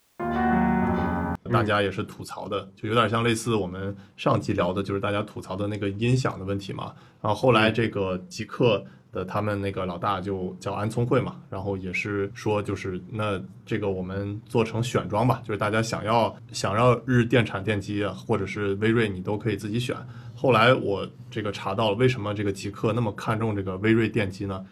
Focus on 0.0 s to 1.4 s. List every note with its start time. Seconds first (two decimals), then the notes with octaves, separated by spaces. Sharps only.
0.20 D#2 F4
0.35 D#2 F#4
0.51 F#3
0.67 D#2
0.82 F2
0.98 C#3